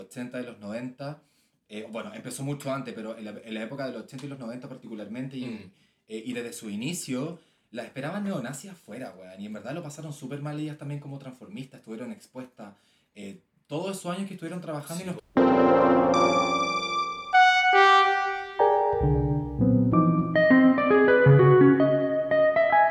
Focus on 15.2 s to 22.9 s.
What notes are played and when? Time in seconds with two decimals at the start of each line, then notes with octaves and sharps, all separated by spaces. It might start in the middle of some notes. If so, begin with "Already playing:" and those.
15.37 D2 G2 A#2 F3 G3 C4 C#4
16.14 D6
17.33 F#5
17.73 G4
18.59 G#4 A#4 D5 G5 G#5 A#5
19.01 C2 D3
19.59 A#2 F#3 B3 C4
19.92 E3 F3 D#4 D6
20.36 D#5
20.50 C4
20.78 D5
20.91 G#4
21.08 B4
21.26 C#3
21.39 F#4
21.61 C#4
21.80 D#5
22.31 D#5
22.56 E5
22.72 G#5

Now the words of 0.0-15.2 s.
80 y los 90, eh, bueno, empezó mucho antes, pero en la, en la época de los 80 y los 90 particularmente, y, Mm. eh, y desde su inicio, la esperaban neonazis afuera, weón. Y en verdad lo pasaron súper mal ellas también como transformistas, estuvieron expuestas. eh, todos esos años que estuvieron trabajando y Sí, nos po.